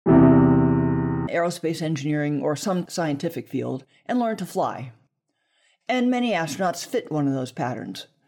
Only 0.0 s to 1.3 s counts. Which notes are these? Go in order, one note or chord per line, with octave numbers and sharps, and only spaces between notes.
E2 C3 E3 G3